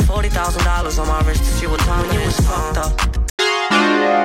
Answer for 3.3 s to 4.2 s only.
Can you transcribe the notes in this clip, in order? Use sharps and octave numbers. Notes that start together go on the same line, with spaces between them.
F#4 G#4 F5 A#5 C6
G#3 D4 F4 F#4 C5 D#5